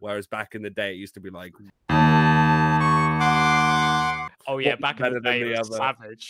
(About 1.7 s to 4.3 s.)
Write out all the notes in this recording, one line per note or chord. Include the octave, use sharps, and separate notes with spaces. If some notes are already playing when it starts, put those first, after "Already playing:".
D#2 A5
C#6
F#5 C6 D6